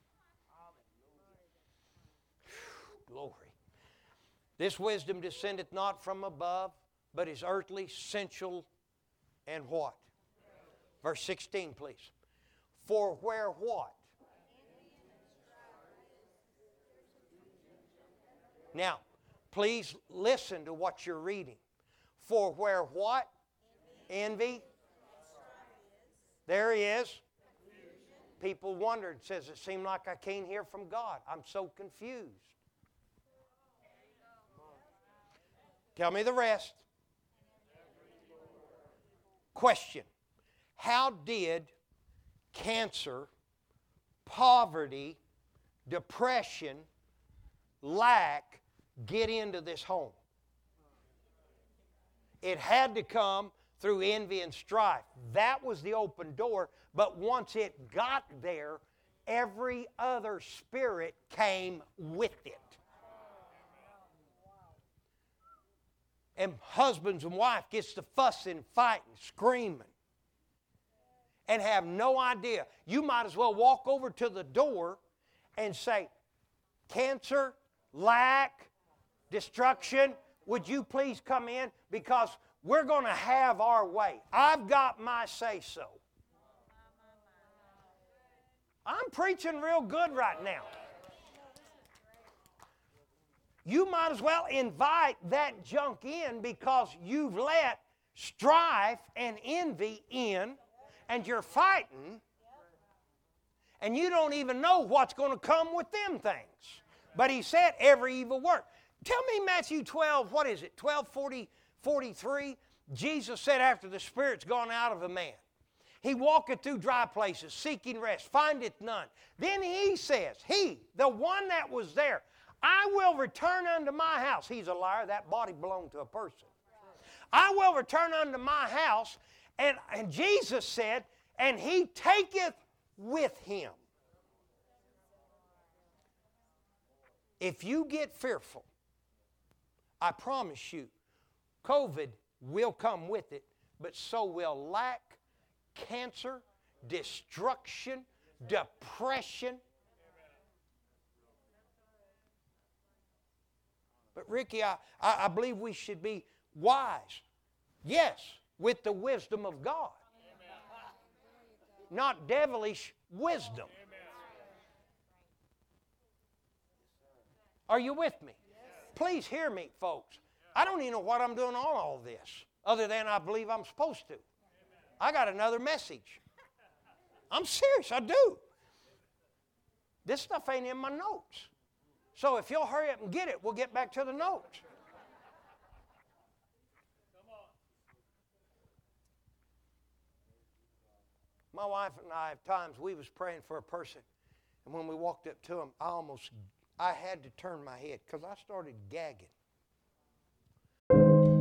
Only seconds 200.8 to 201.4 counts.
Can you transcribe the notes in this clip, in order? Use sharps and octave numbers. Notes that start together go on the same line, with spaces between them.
D#3 G#3 C5